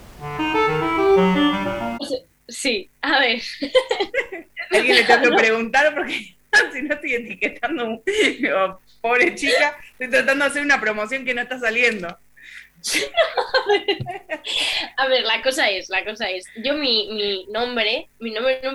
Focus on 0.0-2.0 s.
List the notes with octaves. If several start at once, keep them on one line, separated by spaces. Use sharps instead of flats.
D3
D#4
A4
D#3
E4
G4
F#3
D4
G3
A#2
A#3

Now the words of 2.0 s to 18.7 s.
Sí, a ver. Alguien le tengo que preguntar porque si no estoy etiquetando, digo, pobre chica, estoy tratando de hacer una promoción que no está saliendo. A ver, la cosa es, la cosa es, yo mi, mi nombre, mi nombre en